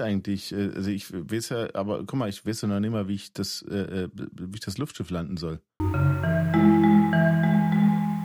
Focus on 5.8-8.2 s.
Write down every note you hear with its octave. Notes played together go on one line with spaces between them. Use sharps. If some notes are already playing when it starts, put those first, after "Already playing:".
Already playing: F#2 D#4
C#3
E3
G#3 E4
G#3
E3
G#3
G#3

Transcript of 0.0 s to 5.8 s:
eigentlich. Äh, Also ich weiß ja, aber guck mal, ich weiß ja noch nicht mal, wie ich das, äh, äh, wie ich das Luftschiff landen soll.